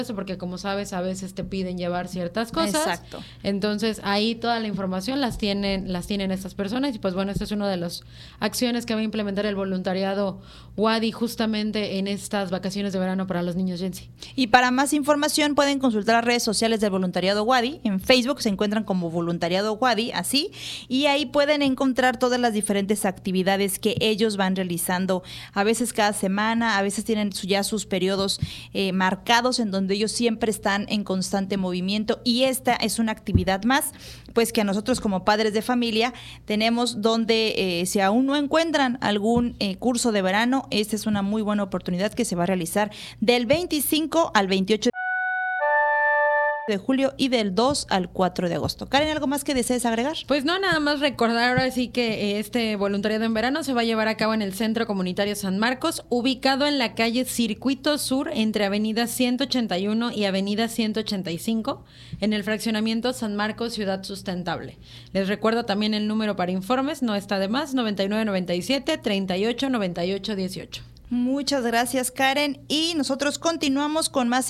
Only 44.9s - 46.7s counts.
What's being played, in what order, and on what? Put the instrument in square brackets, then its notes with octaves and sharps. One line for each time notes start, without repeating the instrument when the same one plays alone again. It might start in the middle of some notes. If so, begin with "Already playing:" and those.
[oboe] F#5
[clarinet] D5 [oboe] A5